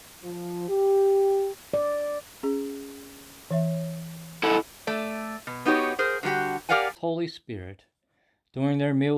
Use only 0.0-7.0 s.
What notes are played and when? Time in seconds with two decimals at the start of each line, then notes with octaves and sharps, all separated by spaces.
0.24 F3
0.69 G4
1.74 D5
2.43 C#4 G#4
3.51 E3 C#5 E5
4.43 E4 A4 F#5
4.87 A3 A4 D5
5.47 B2
5.65 B3 D#4 F#4 G4 C#5
5.99 G#4 A#4 C5
6.23 D3 G3 A#3 F#4 G4
6.69 G4 A#4 D5 F5 F#5 G#5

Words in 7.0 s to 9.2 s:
Holy Spirit. During their meal